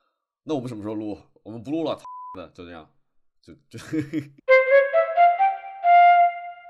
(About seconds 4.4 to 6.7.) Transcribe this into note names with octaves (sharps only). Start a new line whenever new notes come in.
C5
C5
C#5
E5
F5
G5
F5